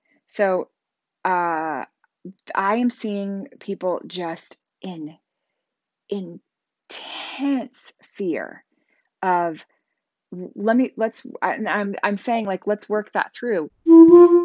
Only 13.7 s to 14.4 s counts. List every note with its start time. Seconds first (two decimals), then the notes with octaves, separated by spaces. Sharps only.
13.88 E4
14.09 F4